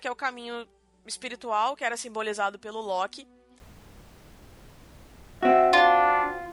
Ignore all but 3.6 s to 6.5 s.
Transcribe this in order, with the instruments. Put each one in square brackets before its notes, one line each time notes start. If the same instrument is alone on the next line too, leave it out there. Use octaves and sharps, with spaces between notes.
[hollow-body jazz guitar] C4 F#4 [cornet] E5
[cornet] D4 [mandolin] F4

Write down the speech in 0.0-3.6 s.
Que é o caminho espiritual, que era simbolizado pelo Loki,